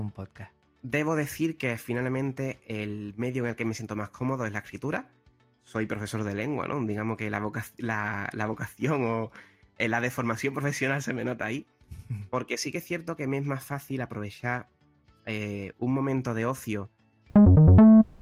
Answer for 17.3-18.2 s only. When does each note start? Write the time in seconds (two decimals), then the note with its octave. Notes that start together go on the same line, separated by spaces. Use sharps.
17.36 G#3
17.46 F#2
17.57 D#3
17.68 F#2
17.78 A3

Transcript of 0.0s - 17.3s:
un podcast? Debo decir que finalmente el medio en el que me siento más cómodo es la escritura. Soy profesor de lengua, ¿no? Digamos que la, vocación o eh, la deformación profesional se me nota ahí. Porque sí que es cierto que me es más fácil aprovechar eh, un momento de ocio,